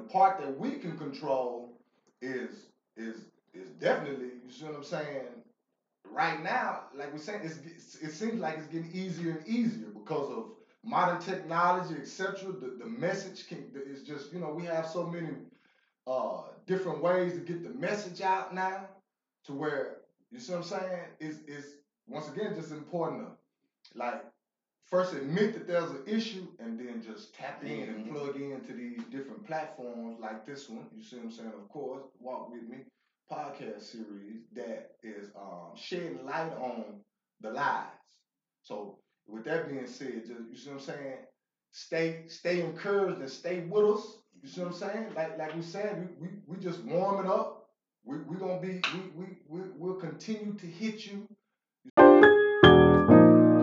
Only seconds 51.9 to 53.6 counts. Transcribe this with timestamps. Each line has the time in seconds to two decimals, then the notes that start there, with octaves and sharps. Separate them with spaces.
51.97 D4 F4 G4 C5
52.21 G#4 G#6
52.63 E1 F#4 G#4 D6 G#6 G7
53.08 A#2 F3 D#4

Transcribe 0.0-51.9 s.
part that we can control is is is definitely you see what I'm saying. Right now, like we're saying, it's, it seems like it's getting easier and easier because of modern technology, etc. The the message can is just you know we have so many uh different ways to get the message out now to where you see what I'm saying is is once again just important to like first admit that there's an issue and then just tap in and Mhm. plug into these different platforms like this one. You see what I'm saying? Of course, walk with me podcast series that is um, shedding light on the lies. So with that being said, just you see what I'm saying? Stay stay encouraged and stay with us. You see what I'm saying? Like like we said, we we, we just warming up. We we gonna be we we we we'll continue to hit you. You